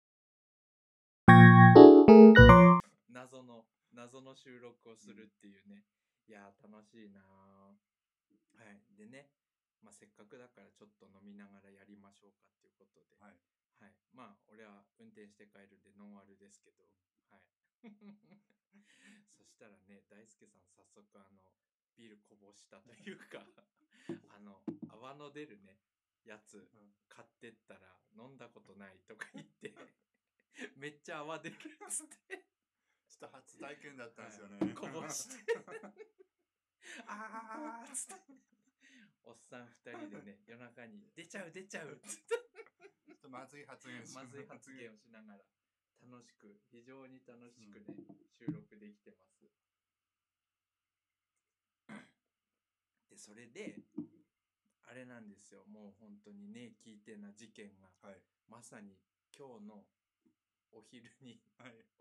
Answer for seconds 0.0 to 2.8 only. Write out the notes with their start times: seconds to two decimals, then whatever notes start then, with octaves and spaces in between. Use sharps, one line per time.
1.28 A#2 F3 G5 C#6 G#6 A#6
1.75 D4 E4 F#4 G#4 A4
2.08 A3 G#4 A#4
2.35 B1 A#2 B4 F#6 A#6
2.49 F3 C#5 A#5 C6 D6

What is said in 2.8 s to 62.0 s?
謎の、謎の収録をするっていうね。いやー楽しいなーはい。でね、まあ、せっかくだからちょっと飲みながらやりましょうかっていうことで。はい。はい。まあ、俺は運転して帰るんでノンアルですけど、はい。そしたらね、大輔さん早速あの、ビールこぼしたというか、あの、泡の出るね、やつうん。買ってったら飲んだことないとか言って、めっちゃ泡出るっつって、ちょっと初体験だったんですよね。はい。こぼして、あーっつって、おっさん二人でね、夜中に出ちゃう出ちゃうっつって、とまずい発言しまずい発言をしながら楽しく非常に楽しくね、収録できてますでそれであれなんですよもう本当にね聞いてな事件がはい。まさに今日のお昼にはい。